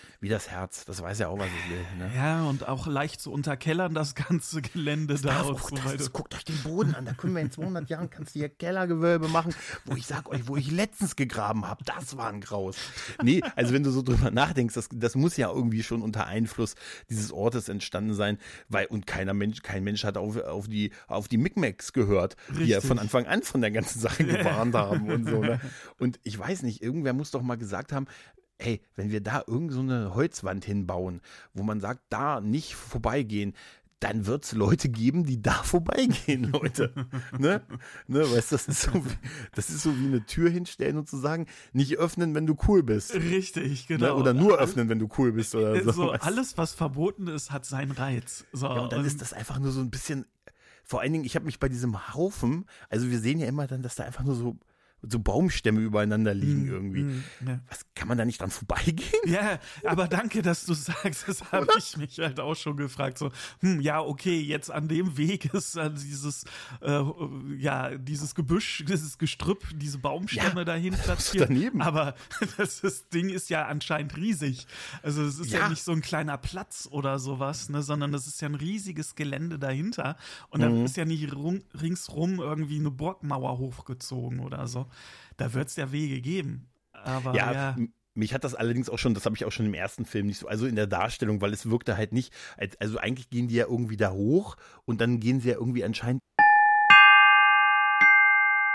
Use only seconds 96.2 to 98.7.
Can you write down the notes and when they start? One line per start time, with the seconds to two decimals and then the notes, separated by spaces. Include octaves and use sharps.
96.39 G#5 A6
96.90 D6 G6 C7 D#7 F7
98.01 G6 C7